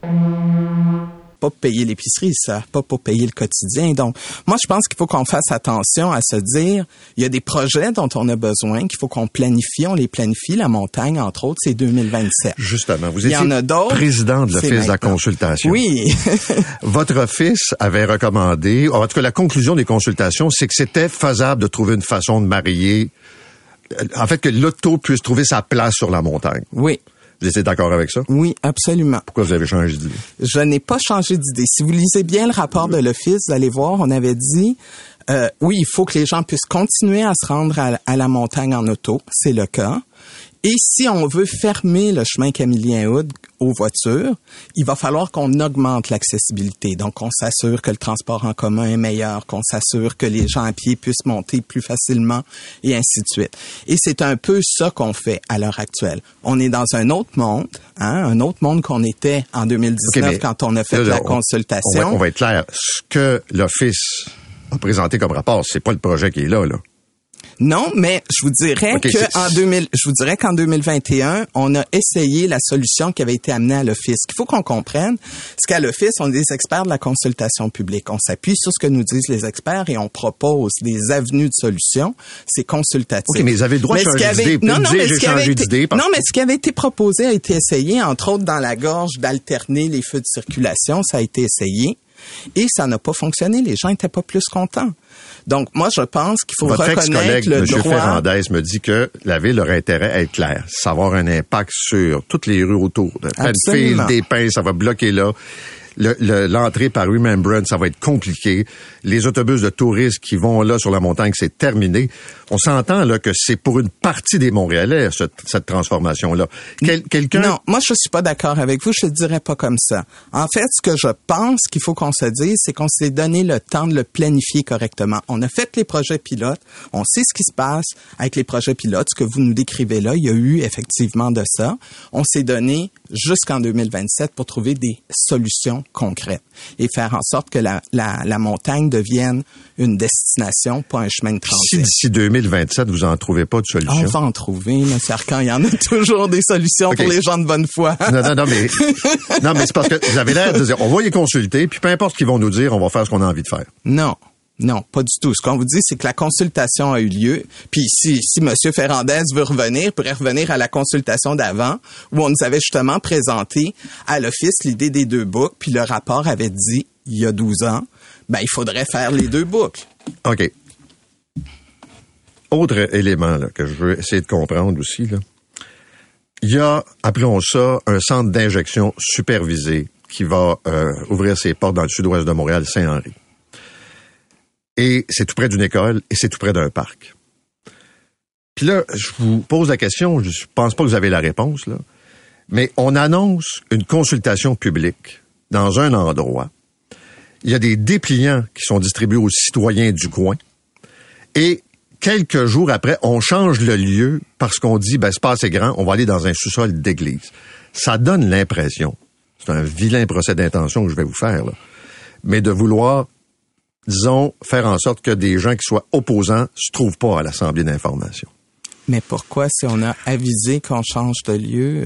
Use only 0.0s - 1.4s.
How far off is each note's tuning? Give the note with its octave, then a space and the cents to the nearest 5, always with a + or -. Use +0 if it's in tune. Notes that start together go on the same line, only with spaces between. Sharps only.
F3 -45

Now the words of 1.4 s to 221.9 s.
pas pour payer l'épicerie, il sert pas pour payer le quotidien. Donc, moi, je pense qu'il faut qu'on fasse attention à se dire, il y a des projets dont on a besoin, qu'il faut qu'on planifie, on les planifie. La montagne, entre autres, c'est 2027. Justement, vous Il y étiez en a président de l'Office de la consultation. Oui. Votre office avait recommandé, en tout cas la conclusion des consultations, c'est que c'était faisable de trouver une façon de marier, en fait que l'auto puisse trouver sa place sur la montagne. oui. Vous étiez d'accord avec ça? Oui, absolument. Pourquoi vous avez changé d'idée? Je n'ai pas changé d'idée. Si vous lisez bien le rapport de l'Office, vous allez voir, on avait dit, euh, oui, il faut que les gens puissent continuer à se rendre à, à la montagne en auto. C'est le cas. Et si on veut fermer le chemin Camillien-Houd aux voitures, il va falloir qu'on augmente l'accessibilité. Donc, on s'assure que le transport en commun est meilleur, qu'on s'assure que les gens à pied puissent monter plus facilement et ainsi de suite. Et c'est un peu ça qu'on fait à l'heure actuelle. On est dans un autre monde, hein, un autre monde qu'on était en 2019 Ok, mais quand on a fait là, la on- consultation. On va, on va être clair. Ce que l'Office a présenté comme rapport, c'est pas le projet qui est là, là. Non, mais je vous dirais Ok, c'est- que en 2000, je vous dirais qu'en 2021, on a essayé la solution qui avait été amenée à l'office. Ce qu'il faut qu'on comprenne, c'est qu'à l'office, on est des experts de la consultation publique. On s'appuie sur ce que nous disent les experts et on propose des avenues de solutions. C'est consultatif. OK, mais vous avez le droit de changer d'idée, Non, non, mais j'ai ce qui avait été- Non, mais ce qui avait été proposé a été essayé, entre autres dans la gorge, d'alterner les feux de circulation. Ça a été essayé. Et ça n'a pas fonctionné. Les gens étaient pas plus contents. Donc, moi, je pense qu'il faut Votre reconnaître le M. droit. Ferrandez, me dit que la ville aurait intérêt à être claire, savoir un impact sur toutes les rues autour. Penfield, Absolument. des pins, ça va bloquer là. Le- le- L'entrée par Remembrance, ça va être compliqué. Les autobus de touristes qui vont là sur la montagne, c'est terminé. On s'entend là que c'est pour une partie des Montréalais cette, cette transformation-là. Quel- Quelqu'un Non, moi je suis pas d'accord avec vous, je le dirais pas comme ça. En fait, ce que je pense qu'il faut qu'on se dise, c'est qu'on s'est donné le temps de le planifier correctement. On a fait les projets pilotes, on sait ce qui se passe avec les projets pilotes, ce que vous nous décrivez là, il y a eu effectivement de ça. On s'est donné jusqu'en 2027 pour trouver des solutions concrètes et faire en sorte que la, la, la montagne devienne une destination, pas un chemin de si transit. d'ici 2027, vous en trouvez pas de On solution. va en trouver, M. Arcan. Il y en a toujours des solutions pour les gens de bonne foi. Non, non, non, mais, non, mais c'est parce que vous avez l'air de dire, on va les consulter, puis peu importe ce qu'ils vont nous dire, on va faire ce qu'on a envie de faire. Non. Non, pas du tout. Ce qu'on vous dit, c'est que la consultation a eu lieu. Puis si, si M. Ferrandez veut revenir, pourrait revenir à la consultation d'avant, où on nous avait justement présenté à l'Office l'idée des deux boucles, puis le rapport avait dit, il y a 12 ans, ben il faudrait faire les deux boucles. OK. Autre élément là, que je veux essayer de comprendre aussi, là. il y a, appelons ça, un centre d'injection supervisé qui va euh, ouvrir ses portes dans le sud-ouest de Montréal, Saint-Henri. Et c'est tout près d'une école et c'est tout près d'un parc. Puis là, je vous pose la question, je pense pas que vous avez la réponse, là, mais on annonce une consultation publique dans un endroit. Il y a des dépliants qui sont distribués aux citoyens du coin. Et quelques jours après, on change le lieu parce qu'on dit, ben, c'est pas assez grand, on va aller dans un sous-sol d'église. Ça donne l'impression, c'est un vilain procès d'intention que je vais vous faire, là, mais de vouloir, disons, faire en sorte que des gens qui soient opposants se trouvent pas à l'Assemblée d'information. Mais pourquoi, si on a avisé qu'on change de lieu,